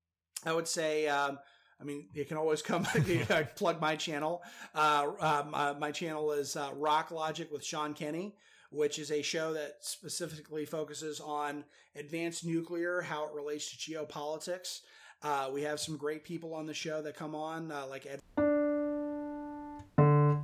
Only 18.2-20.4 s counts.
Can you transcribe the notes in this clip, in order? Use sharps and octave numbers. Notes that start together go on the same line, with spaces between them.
D4
D3